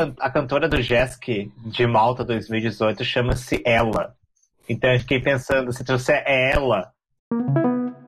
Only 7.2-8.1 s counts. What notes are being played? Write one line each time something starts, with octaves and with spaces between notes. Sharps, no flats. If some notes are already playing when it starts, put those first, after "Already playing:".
A#3
B3
C#3
E4
B3